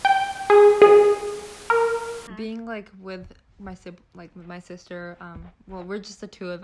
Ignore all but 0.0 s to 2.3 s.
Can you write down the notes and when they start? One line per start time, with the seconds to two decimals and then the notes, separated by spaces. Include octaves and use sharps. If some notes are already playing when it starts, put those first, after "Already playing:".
0.05 G5
0.50 G#4
0.82 G#4
1.70 A#4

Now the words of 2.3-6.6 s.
Being like with my sib like my sister um well we're just the two of